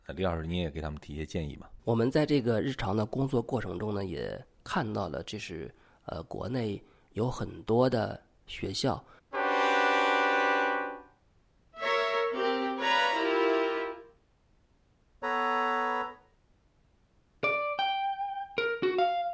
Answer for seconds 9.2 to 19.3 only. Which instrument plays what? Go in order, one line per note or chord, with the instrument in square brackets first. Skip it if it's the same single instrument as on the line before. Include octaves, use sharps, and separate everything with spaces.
[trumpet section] C#4 D4 F#4 G4 B4 C5
[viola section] A#4 C#5 E5
C4 G4 A#4
B4 C#5 D5 F5 A#5 B5
E4 F4 G4 A#4
[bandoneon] B3 A4 B4 C#5 A#5
[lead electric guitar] D5
G5
A#4
F#4
F5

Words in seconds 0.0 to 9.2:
李老师，你也给他们提一些建议吗？我们在这个日常的工作过程中呢，也看到了，这是呃，国内有很多的学校，